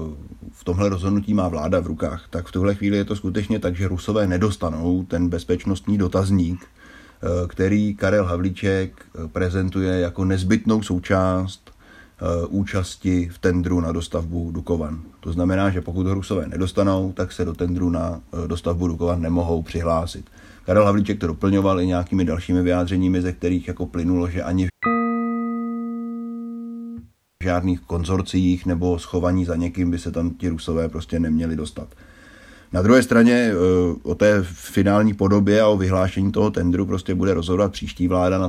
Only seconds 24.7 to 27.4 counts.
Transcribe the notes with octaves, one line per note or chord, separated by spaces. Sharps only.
A#3 D#6 B6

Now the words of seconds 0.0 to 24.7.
v tomhle rozhodnutí má vláda v rukách, tak v tuhle chvíli je to skutečně tak, že Rusové nedostanou ten bezpečnostní dotazník, eh, který Karel Havlíček eh, prezentuje jako nezbytnou součást účasti v tendru na dostavbu Dukovan. To znamená, že pokud ho Rusové nedostanou, tak se do tendru na eh, dostavbu Dukovan nemohou přihlásit. Karel Havlíček to doplňoval i nějakými dalšími vyjádřeními, ze kterých jako plynulo, že ani v